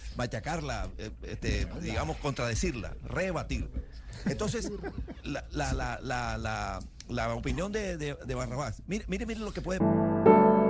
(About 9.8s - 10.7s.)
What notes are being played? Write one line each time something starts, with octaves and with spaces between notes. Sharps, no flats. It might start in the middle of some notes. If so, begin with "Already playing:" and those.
Already playing: G1 G2 E3 A3
G1 G2 F#3 A3 A4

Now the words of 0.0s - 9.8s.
machacarla, eh, este, digamos, contradecirla, rebatir. Entonces, la, la, la, opinión de, de, de Barrabás, mire, mire, mire lo que puede